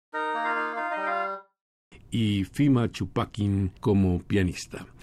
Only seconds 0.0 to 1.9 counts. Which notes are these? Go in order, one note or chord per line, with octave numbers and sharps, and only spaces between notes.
D#4 A#4 A#5
A#3
F4 F5
D#4
D#4 F4 F5
D#4 D#5
G3
G5
F4 F5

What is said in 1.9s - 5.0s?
y Fima Chupakin como pianista.